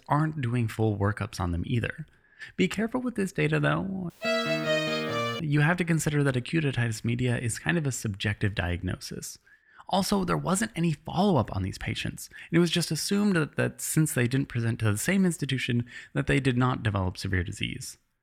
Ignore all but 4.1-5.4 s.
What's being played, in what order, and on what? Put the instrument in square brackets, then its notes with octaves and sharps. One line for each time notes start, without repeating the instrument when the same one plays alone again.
[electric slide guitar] A#3 [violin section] E5
[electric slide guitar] D#3
[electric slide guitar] D#3 [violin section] D#5
[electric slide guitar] A#3
[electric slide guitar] A#2 [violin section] D5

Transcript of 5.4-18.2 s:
You have to consider that acute otitis media is kind of a subjective diagnosis. Also, there wasn't any follow up on these patients. It was just assumed that, that since they didn't present to the same institution, that they did not develop severe disease.